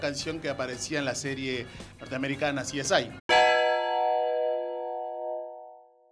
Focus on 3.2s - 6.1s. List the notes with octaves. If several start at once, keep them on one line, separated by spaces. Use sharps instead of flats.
F4 B4 D#5 F#5 A5 A#5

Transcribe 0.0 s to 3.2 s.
canción que aparecía en la serie norteamericana CSI.